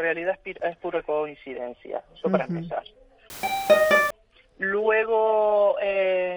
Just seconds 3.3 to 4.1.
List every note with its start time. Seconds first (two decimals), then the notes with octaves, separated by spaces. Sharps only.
3.43 G5
3.70 D#5
3.91 D5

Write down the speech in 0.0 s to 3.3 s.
realidad es, pura coincidencia, eso para empezar.